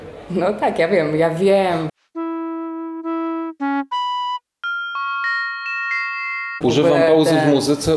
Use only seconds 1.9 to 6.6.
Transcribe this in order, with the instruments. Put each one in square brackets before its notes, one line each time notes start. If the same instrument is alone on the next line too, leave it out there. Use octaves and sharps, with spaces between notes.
[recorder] E4
E4
C#4
B5
[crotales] F6
C#6
A#6
E7
C7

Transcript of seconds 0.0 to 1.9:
No tak, ja wiem, ja wiem.